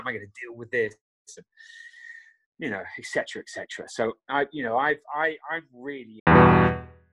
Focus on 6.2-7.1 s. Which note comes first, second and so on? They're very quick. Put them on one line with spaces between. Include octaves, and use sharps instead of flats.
E2 G2 B2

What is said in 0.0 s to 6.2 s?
am I going to deal with this? And, you know, etc., etc. So I, you know, I've I I'm really